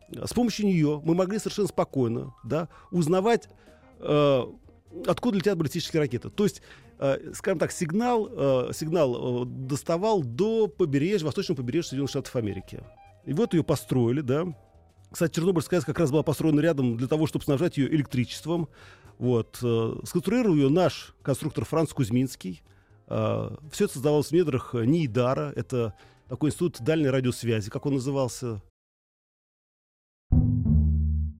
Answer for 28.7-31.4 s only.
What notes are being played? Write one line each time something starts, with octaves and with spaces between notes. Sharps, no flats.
F2 A2 D#3 B3
D#2 D#3 A3